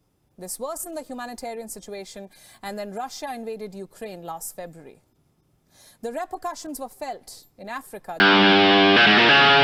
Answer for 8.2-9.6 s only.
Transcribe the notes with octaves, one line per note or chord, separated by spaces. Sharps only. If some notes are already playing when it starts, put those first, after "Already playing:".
Already playing: G2
A#2
G#2
A#2
C#3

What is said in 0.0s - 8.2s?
This worsened the humanitarian situation, and then Russia invaded Ukraine last February. The repercussions were felt in Africa.